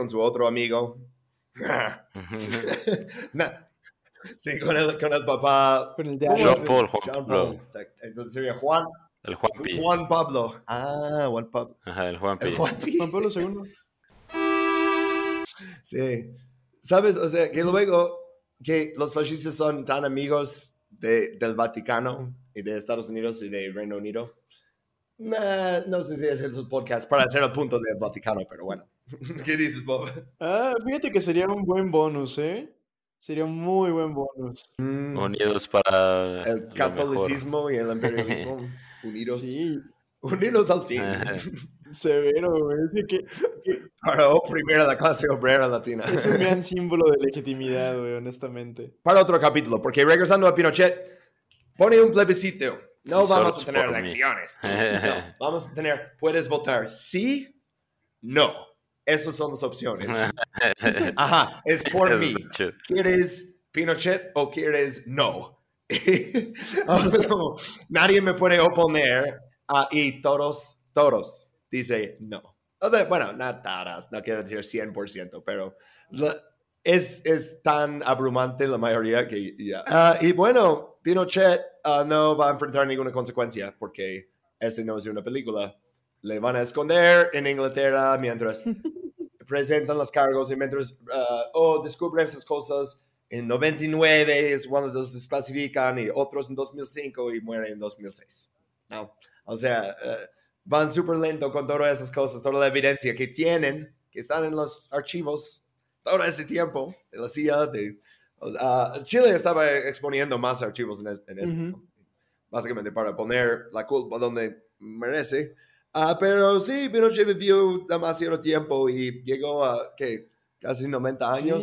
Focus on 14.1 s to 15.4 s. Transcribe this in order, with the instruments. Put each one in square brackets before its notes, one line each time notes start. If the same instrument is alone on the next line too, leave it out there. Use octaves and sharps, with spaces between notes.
[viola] E4 G4